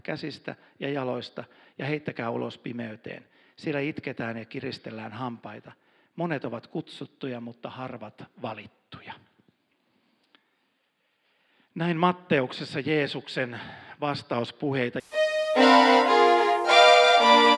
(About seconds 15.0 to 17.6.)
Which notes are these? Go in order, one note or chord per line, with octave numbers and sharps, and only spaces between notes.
D#5
C4 D4 A#4 F5 F#5 B5
F4 G#4 A#4
B4 D#5 F5 G5 D6 F6
A#3 D4 A#4 B5 D6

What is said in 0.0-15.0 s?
käsistä ja jaloista ja heittäkää ulos pimeyteen. Siellä itketään ja kiristellään hampaita. Monet ovat kutsuttuja, mutta harvat valittuja. Näin Matteuksessa Jeesuksen vastauspuheita,